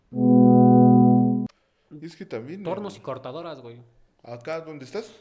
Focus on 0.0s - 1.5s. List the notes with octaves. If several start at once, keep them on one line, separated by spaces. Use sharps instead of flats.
B2 G#3 B3